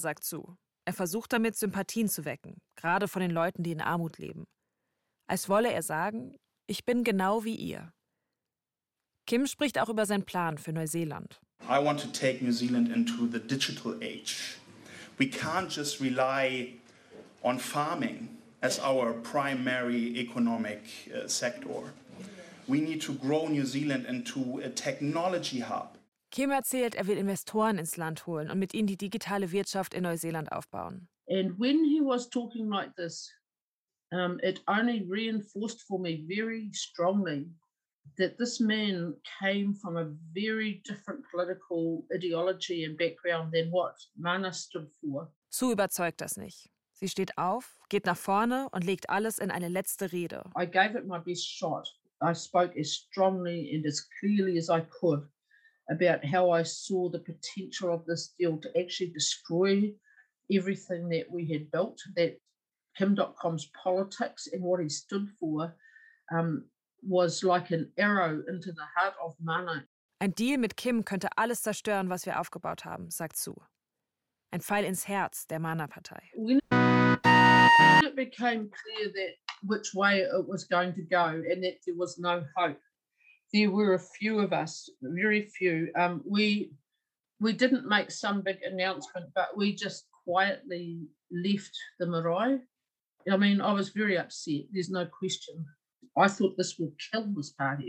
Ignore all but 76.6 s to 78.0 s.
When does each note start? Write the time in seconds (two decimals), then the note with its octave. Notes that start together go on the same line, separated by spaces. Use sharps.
76.71 B2 F#3 B3 D#4
77.24 B2 F#3 B3 D#4 A#5
77.79 D#3 F#3 A#3 C#4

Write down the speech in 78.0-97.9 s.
it became clear that which way it was going to go and that there was no hope, there were a few of us, very few. Um, we we didn't make some big announcement, but we just quietly left the marae. I mean, I was very upset. There's no question. I thought this will kill this party.